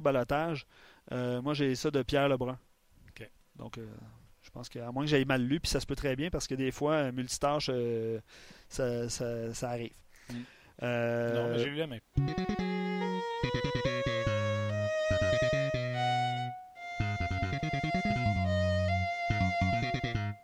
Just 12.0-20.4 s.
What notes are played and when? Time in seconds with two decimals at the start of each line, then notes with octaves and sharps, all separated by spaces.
12.17 C#3 F#4
12.28 D#3
12.38 F#3
12.49 G#3
12.59 F#3 G#4
13.01 A#4
13.43 B2 B4
13.54 A#2
13.64 C#3
13.75 A#2
13.85 B2 C#5
14.06 A#2
14.26 G#2
14.69 D#5
15.10 F#2
15.21 F#2
15.32 A#2
15.42 B2
15.53 C#3
15.74 B2
15.95 F#5
16.78 F5
17.00 G#2
17.20 F2
17.30 F#2
17.42 F#2
17.52 C#3
17.63 D#3 F5
17.73 C#3
17.83 D#3
17.94 F#3
18.05 G#3
18.10 A#2
18.16 B2
18.25 G#2
18.36 F#2
18.47 D#5
18.88 F5
19.30 G#2
19.40 F#2
19.61 F#2
19.73 A#2
19.82 B2
19.94 B2
20.03 A#2
20.15 G#2